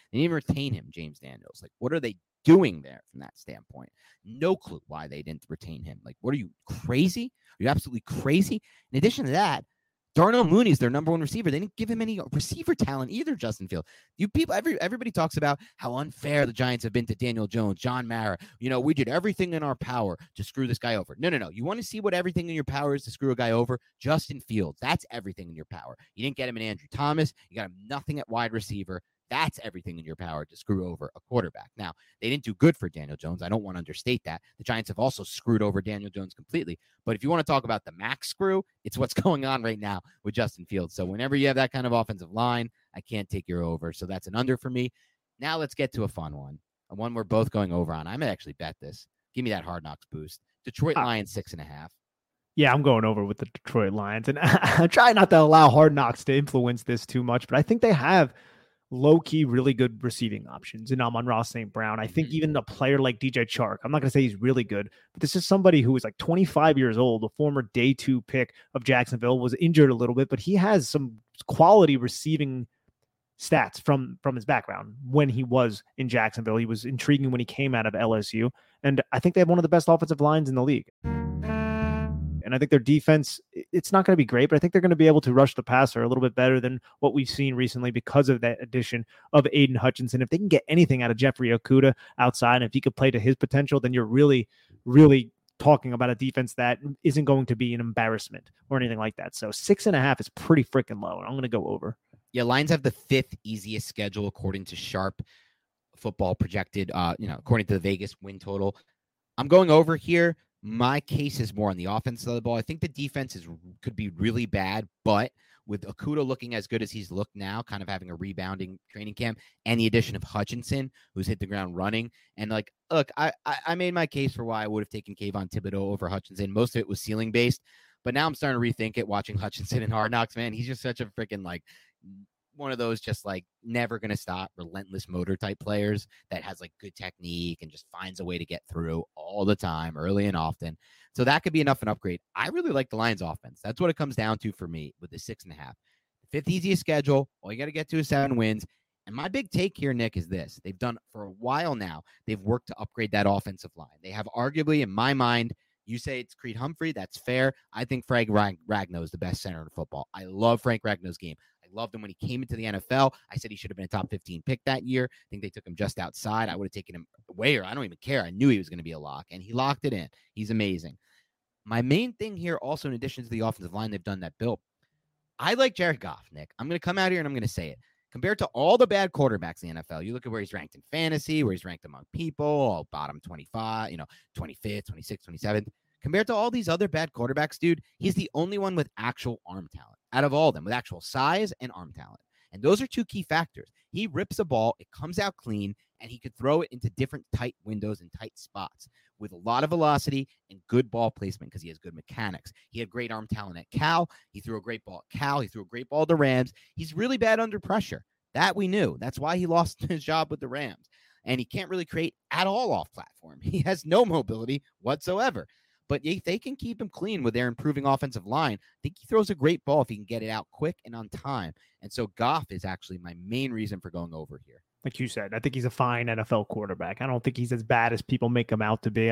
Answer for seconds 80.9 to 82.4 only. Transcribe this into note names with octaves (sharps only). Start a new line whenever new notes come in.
D#2 D3 F#3 A#3
A3
D#2 D3 F#3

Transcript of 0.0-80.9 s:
They didn't even retain him, James Daniels. Like, what are they doing there from that standpoint? No clue why they didn't retain him. Like, what are you crazy? Are you absolutely crazy? In addition to that, Darnell Mooney is their number one receiver. They didn't give him any receiver talent either, Justin Field. You people, every, everybody talks about how unfair the Giants have been to Daniel Jones, John Mara. You know, we did everything in our power to screw this guy over. No, no, no. You want to see what everything in your power is to screw a guy over? Justin Fields. That's everything in your power. You didn't get him in Andrew Thomas. You got him nothing at wide receiver. That's everything in your power to screw over a quarterback. Now, they didn't do good for Daniel Jones. I don't want to understate that. The Giants have also screwed over Daniel Jones completely. But if you want to talk about the max screw, it's what's going on right now with Justin Fields. So whenever you have that kind of offensive line, I can't take your over. So that's an under for me. Now let's get to a fun one, a one we're both going over on. I may actually bet this. Give me that hard knocks boost. Detroit ah. Lions six and a half. Yeah, I'm going over with the Detroit Lions, and I try not to allow hard knocks to influence this too much, but I think they have low key, really good receiving options in Amon-Ra St. Brown. I think mm-hmm. even a player like DJ Chark, I'm not going to say he's really good, but this is somebody who is like 25 years old, a former day two pick of Jacksonville, was injured a little bit, but he has some quality receiving stats from from his background when he was in Jacksonville. He was intriguing when he came out of LSU, and I think they have one of the best offensive lines in the league.